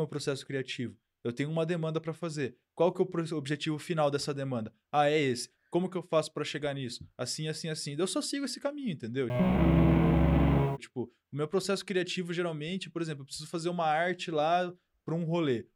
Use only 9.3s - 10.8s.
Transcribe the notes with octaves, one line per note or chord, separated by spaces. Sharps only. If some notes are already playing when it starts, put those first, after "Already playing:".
Already playing: B2
F#3
C#2
E3
B2
C#2
C#3